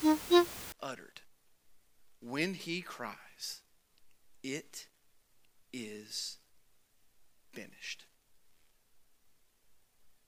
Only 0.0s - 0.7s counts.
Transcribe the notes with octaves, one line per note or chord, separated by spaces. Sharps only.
D#4
F4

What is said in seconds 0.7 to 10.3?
uttered when he cries, It is finished.